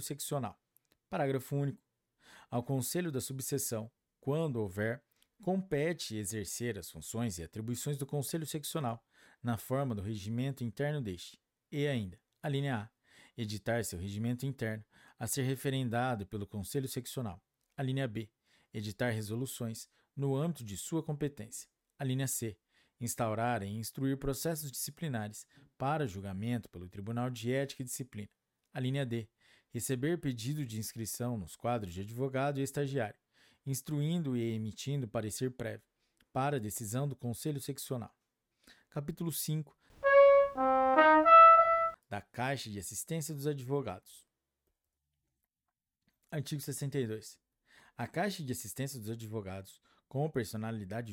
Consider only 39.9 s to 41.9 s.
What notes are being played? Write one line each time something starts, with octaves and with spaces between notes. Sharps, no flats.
C#5
C4
D#4
E5
E5